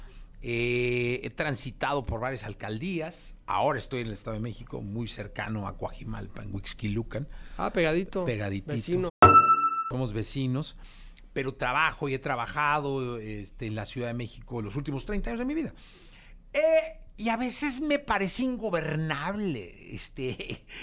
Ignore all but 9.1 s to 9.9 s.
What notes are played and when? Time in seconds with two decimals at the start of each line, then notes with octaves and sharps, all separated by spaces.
9.22 E6